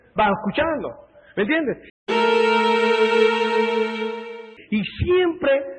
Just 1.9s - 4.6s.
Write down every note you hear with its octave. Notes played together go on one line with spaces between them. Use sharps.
A3 A4 A#4